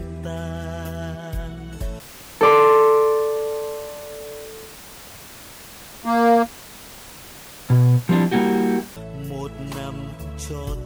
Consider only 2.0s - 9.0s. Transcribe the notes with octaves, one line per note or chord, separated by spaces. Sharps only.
A4 D5 C6
A#3
B2
F3 G3 C4 D4 E4
G3 A#3 E4 F#4 G4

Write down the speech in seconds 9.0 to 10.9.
một năm cho